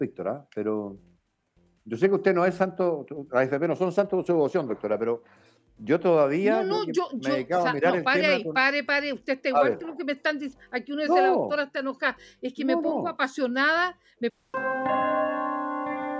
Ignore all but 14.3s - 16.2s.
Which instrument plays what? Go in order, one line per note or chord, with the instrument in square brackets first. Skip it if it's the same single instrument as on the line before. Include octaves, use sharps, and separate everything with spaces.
[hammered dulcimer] C4 C5
[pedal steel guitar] D4 C#5 [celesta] D#5 G5
[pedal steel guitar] D4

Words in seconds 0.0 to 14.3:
Víctor, ¿ah? pero yo sé que usted no es santo, la FP no son santos de su devoción, doctora, pero yo todavía No, no, yo, me yo, dedicaba o sea, a mirar no, el pare tema ahí, con- pare, pare, usted está igual que lo que me están diciendo. Aquí uno dice, No. la doctora está enojada. Es que me pongo apasionada, me